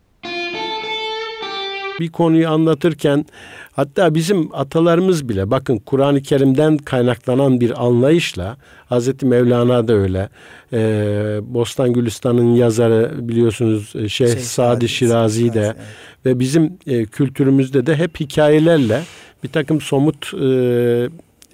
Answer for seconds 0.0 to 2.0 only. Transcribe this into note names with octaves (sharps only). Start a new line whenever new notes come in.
F4
A4
A4
G4